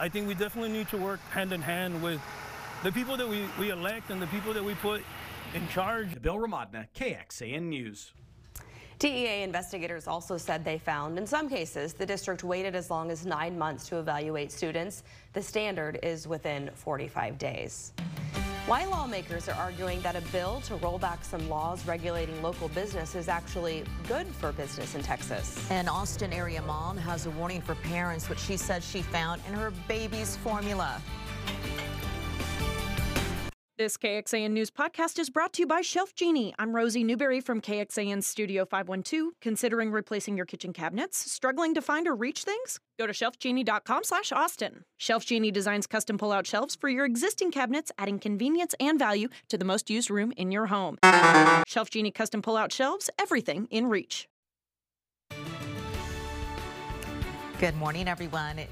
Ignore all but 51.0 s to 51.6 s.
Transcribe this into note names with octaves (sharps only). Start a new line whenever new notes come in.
F#3
F3
E3
D#3
E3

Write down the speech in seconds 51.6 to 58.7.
Shelf Genie custom pull-out shelves, everything in reach. Good morning, everyone.